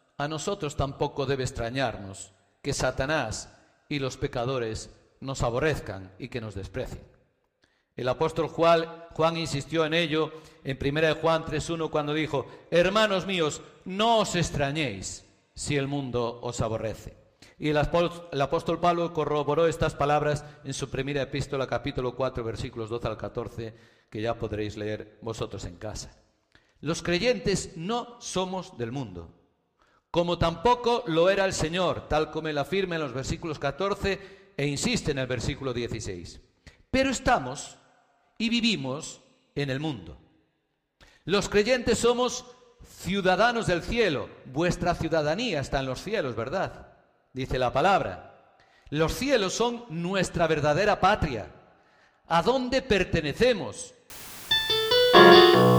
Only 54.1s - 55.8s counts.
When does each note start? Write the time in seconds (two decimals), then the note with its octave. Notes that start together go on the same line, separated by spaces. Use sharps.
54.51 A5
54.70 A4
54.91 B4
55.14 F2 C#3 F3 F#3 G#3 C#4
55.32 F4 F#4 G#4 A4
55.54 B1